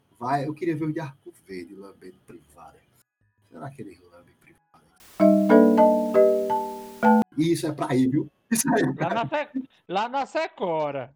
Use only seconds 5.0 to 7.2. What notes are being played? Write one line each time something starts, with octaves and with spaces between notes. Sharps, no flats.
G3 D#4 D#5 E5
A#3 D4 A4 B4 D5 E5
D#5 A5
G4 B4 D#5
A5
A3 B4 G5 A5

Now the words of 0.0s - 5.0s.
vai. Eu queria ver o de arco verde lambendo privada. Será que ele lambe privada?